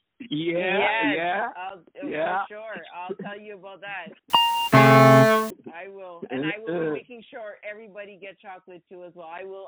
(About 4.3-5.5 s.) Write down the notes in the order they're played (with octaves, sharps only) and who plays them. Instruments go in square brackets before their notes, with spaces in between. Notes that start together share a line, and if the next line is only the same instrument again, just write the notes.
[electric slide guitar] A#5
[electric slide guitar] C3 G#4 [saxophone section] A3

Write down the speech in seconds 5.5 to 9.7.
I will. And I will be uh-huh. making sure everybody get chocolate too as well. I will.